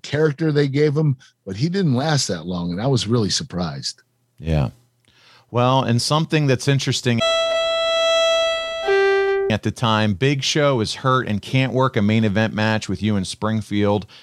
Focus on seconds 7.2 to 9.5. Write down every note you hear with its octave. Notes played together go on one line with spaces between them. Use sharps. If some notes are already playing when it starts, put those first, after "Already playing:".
Already playing: E5
E5
G4